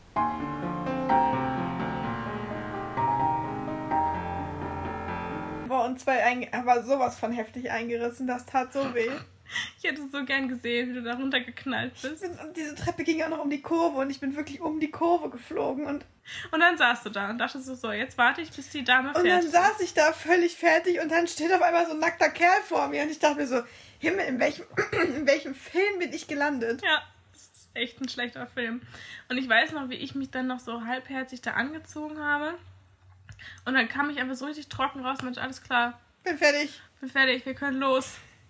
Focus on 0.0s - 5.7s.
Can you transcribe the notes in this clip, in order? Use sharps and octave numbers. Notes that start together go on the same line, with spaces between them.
D#2 G#5 C6
D3
F3
C4
D2 G5 A#5
C3
F3
D2
A#2
G#3
D#4
G4
C3 A#5
G#5
D#3 G5 A#5
G#3
D#4
F1 G5 A#5
F2
D3
F1
F1
F2
D#3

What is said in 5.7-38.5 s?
Boah, und zwei, aber sowas von heftig eingerissen. Das tat so weh. Ich hätte so gern gesehen, wie du da runtergeknallt bist. Und diese Treppe ging ja noch um die Kurve und ich bin wirklich um die Kurve geflogen und. Und dann saßt du da und dachtest du so, jetzt warte ich, bis die Dame fertig ist. Und dann saß ich da völlig fertig und dann steht auf einmal so ein nackter Kerl vor mir und ich dachte mir so, Himmel, in welchem, in welchem Film bin ich gelandet? Ja, das ist echt ein schlechter Film. Und ich weiß noch, wie ich mich dann noch so halbherzig da angezogen habe. Und dann kam ich einfach so richtig trocken raus, Mensch, alles klar. Bin fertig. Bin fertig, wir können los.